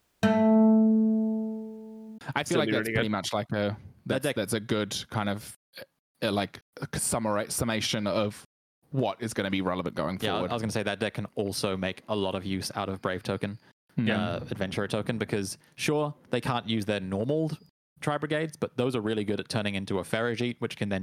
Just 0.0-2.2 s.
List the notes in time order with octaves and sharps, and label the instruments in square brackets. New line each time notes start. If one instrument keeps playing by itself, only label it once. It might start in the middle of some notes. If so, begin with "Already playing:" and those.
[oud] A3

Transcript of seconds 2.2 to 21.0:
I feel like that's really pretty good. much like a that's, deck- that's a good kind of uh, like summary summation of what is going to be relevant going Yeah, I was going to say that deck can also make a lot of use out of Brave Token, Yeah. uh, Adventurer Token, because sure, they can't use their normal Tri Brigades, but those are really good at turning into a Ferrijit, which can then